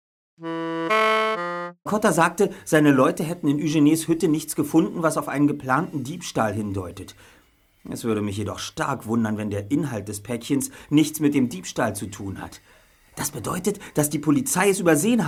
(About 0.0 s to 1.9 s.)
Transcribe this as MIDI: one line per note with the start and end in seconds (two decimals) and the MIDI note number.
0.41 0.89 52
0.89 1.32 57
1.36 1.67 53